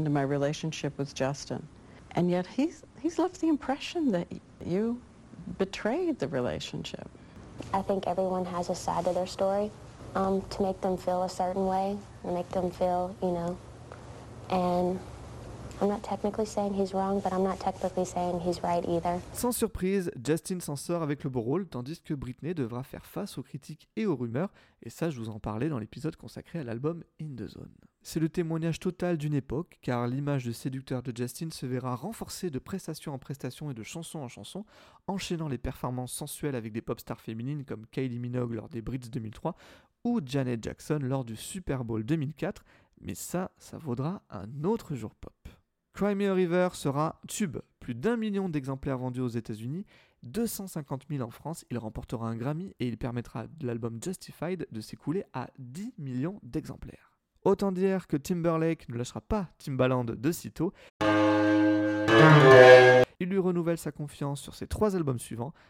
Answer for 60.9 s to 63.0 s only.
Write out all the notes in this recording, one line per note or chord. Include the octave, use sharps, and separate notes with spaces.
G#2
A2
D#3
D3
C3
B2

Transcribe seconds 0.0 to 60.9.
into my relationship with Justin. And yet he's, he's left the impression that you betrayed the relationship. I think everyone has a side to their story um, to make them feel a certain way, to make them feel, you know, and Sans surprise, Justin s'en sort avec le beau rôle, tandis que Britney devra faire face aux critiques et aux rumeurs, et ça je vous en parlais dans l'épisode consacré à l'album In the Zone. C'est le témoignage total d'une époque, car l'image de séducteur de Justin se verra renforcée de prestation en prestation et de chanson en chanson, enchaînant les performances sensuelles avec des pop stars féminines comme Kylie Minogue lors des Brits 2003 ou Janet Jackson lors du Super Bowl 2004, mais ça, ça vaudra un autre jour pop. Cry Me a River sera tube, plus d'un million d'exemplaires vendus aux États-Unis, 250 000 en France, il remportera un Grammy et il permettra de l'album Justified de s'écouler à 10 millions d'exemplaires. Autant dire que Timberlake ne lâchera pas Timbaland de sitôt,